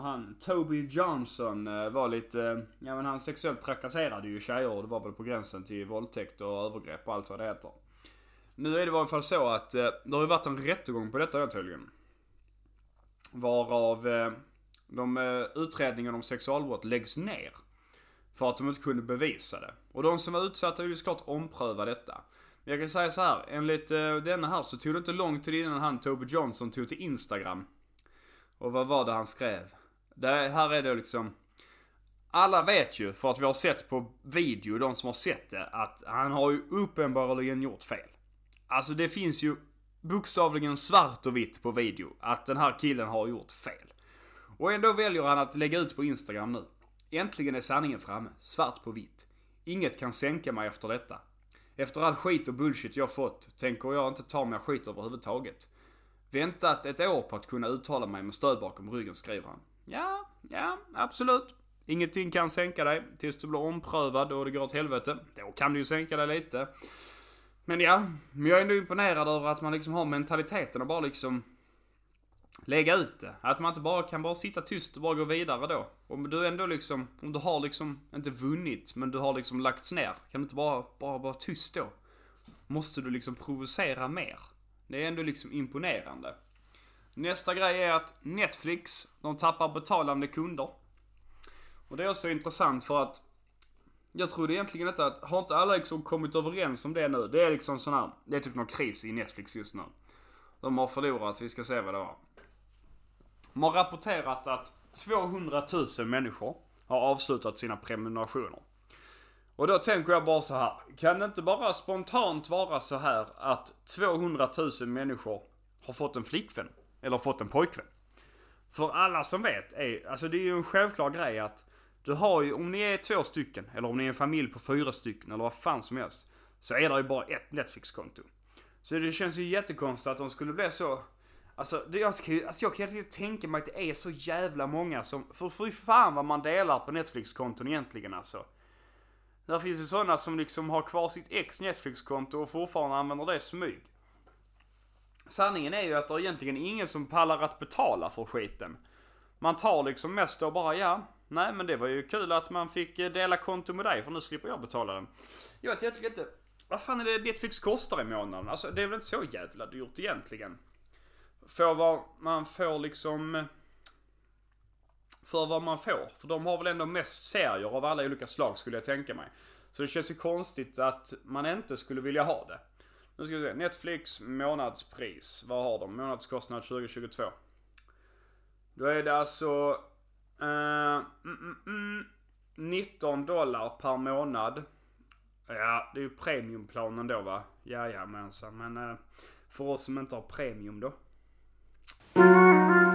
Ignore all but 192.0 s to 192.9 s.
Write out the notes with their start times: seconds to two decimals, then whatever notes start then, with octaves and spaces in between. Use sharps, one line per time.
192.16 F#3 F4
192.34 F#4
192.52 D#4
192.69 F4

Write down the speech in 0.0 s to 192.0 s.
han, Toby Johnson eh, var lite, eh, ja men han sexuellt trakasserade ju tjejer och det var väl på gränsen till våldtäkt och övergrepp och allt vad det heter. Nu är det i alla fall så att eh, det har ju varit en rättegång på detta då tydligen. Varav eh, de eh, om sexualbrott läggs ner. För att de inte kunde bevisa det. Och de som var utsatta vill ju såklart ompröva detta. Men jag kan säga så här, enligt uh, denna här så tog det inte lång tid innan han Toby Johnson tog till Instagram. Och vad var det han skrev? Det här är det liksom... Alla vet ju, för att vi har sett på video, de som har sett det, att han har ju uppenbarligen gjort fel. Alltså det finns ju bokstavligen svart och vitt på video att den här killen har gjort fel. Och ändå väljer han att lägga ut på Instagram nu. Äntligen är sanningen framme, svart på vitt. Inget kan sänka mig efter detta. Efter all skit och bullshit jag fått tänker jag inte ta mer skit överhuvudtaget. Väntat ett år på att kunna uttala mig med stöd bakom ryggen, skriver han. Ja, ja, absolut. Ingenting kan sänka dig tills du blir omprövad och det går åt helvete. Då kan du ju sänka dig lite. Men ja, men jag är ändå imponerad över att man liksom har mentaliteten och bara liksom lägga ut det. Att man inte bara kan bara sitta tyst och bara gå vidare då. Om du ändå liksom, om du har liksom inte vunnit men du har liksom lagts ner. Kan du inte bara, bara vara tyst då? Måste du liksom provocera mer? Det är ändå liksom imponerande. Nästa grej är att Netflix, de tappar betalande kunder. Och det är också intressant för att jag trodde egentligen inte att, har inte alla liksom kommit överens om det nu? Det är liksom sån här, det är typ någon kris i Netflix just nu. De har förlorat, vi ska se vad det var. De har rapporterat att 200 000 människor har avslutat sina prenumerationer. Och då tänker jag bara så här. Kan det inte bara spontant vara så här att 200 000 människor har fått en flickvän? Eller fått en pojkvän? För alla som vet är, alltså det är ju en självklar grej att du har ju, om ni är två stycken, eller om ni är en familj på fyra stycken, eller vad fan som helst. Så är det ju bara ett Netflix-konto. Så det känns ju jättekonstigt att de skulle bli så... Alltså, det, jag, alltså jag kan inte tänka mig att det är så jävla många som... För fy fan vad man delar på Netflix-konton egentligen alltså. Där finns ju sådana som liksom har kvar sitt ex Netflix-konto och fortfarande använder det smyg. Sanningen är ju att det är egentligen ingen som pallar att betala för skiten. Man tar liksom mest och bara ja, nej men det var ju kul att man fick eh, dela konto med dig för nu slipper jag betala den. Jag vet, jag tycker inte... Vad fan är det Netflix kostar i månaden? Alltså det är väl inte så jävla dyrt egentligen. Får vad man får liksom... för vad man får. För de har väl ändå mest serier av alla olika slag skulle jag tänka mig. Så det känns ju konstigt att man inte skulle vilja ha det. Nu ska vi se. Netflix månadspris. Vad har de? Månadskostnad 2022. Då är det alltså... Eh, mm, mm, mm 19 dollar per månad. Ja, det är ju premiumplanen då va? Jajamensan. Alltså, men eh, för oss som inte har premium då.